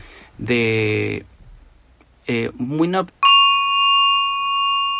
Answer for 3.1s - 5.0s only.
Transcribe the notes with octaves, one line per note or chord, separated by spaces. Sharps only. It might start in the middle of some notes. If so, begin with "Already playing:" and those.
C#6 F7